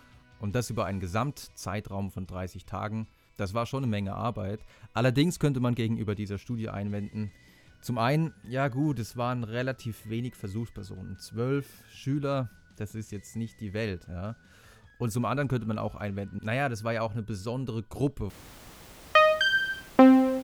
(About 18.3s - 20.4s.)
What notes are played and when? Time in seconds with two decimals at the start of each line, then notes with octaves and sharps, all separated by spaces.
19.15 D#5
19.41 G6
19.99 C4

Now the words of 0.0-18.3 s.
Und das über einen Gesamtzeitraum von 30 Tagen. Das war schon eine Menge Arbeit. Allerdings könnte man gegenüber dieser Studie einwenden, zum einen, ja gut, es waren relativ wenig Versuchspersonen. Zwölf Schüler, das ist jetzt nicht die Welt, ja. Und zum anderen könnte man auch einwenden, naja, das war ja auch eine besondere Gruppe